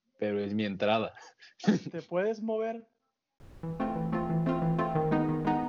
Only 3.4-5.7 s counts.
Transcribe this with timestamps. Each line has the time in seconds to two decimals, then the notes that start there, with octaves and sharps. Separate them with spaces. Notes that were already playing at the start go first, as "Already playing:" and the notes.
3.63 E3
3.80 A3 C4 F4
3.96 E3
4.12 A3 C4 F4
4.30 E3
4.46 A3 C4 F4
4.62 E3
4.79 A3 C4 F4
4.95 D#3
5.11 G#3 B3 D#4
5.29 D#3
5.45 G#3 B3 D#4